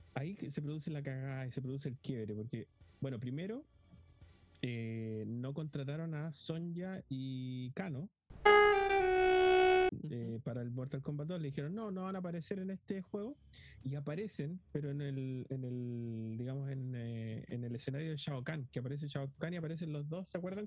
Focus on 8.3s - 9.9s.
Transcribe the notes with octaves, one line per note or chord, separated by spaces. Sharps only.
G#4
G4
G4
F#4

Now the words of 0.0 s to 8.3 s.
ahí se produce la cagada y se produce el quiebre, porque, bueno, primero, eh, no contrataron a Sonja y Kano